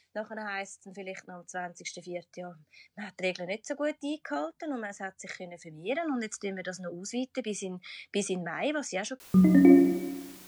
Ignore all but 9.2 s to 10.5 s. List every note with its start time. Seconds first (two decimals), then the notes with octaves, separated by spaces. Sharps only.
9.34 F#3
9.44 D#4
9.55 C#4
9.65 F4